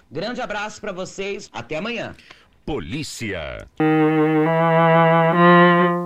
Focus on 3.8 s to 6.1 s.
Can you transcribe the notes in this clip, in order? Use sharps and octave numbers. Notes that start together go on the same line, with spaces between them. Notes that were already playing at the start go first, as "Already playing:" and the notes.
Already playing: D#3
E3
F3